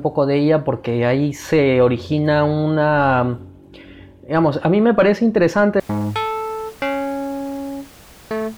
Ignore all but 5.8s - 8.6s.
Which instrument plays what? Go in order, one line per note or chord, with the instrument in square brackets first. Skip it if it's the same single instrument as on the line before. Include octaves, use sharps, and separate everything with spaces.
[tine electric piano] G#2
A4
C#4
A3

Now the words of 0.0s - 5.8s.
poco de ella porque ahí se origina una... Digamos, a mí me parece interesante,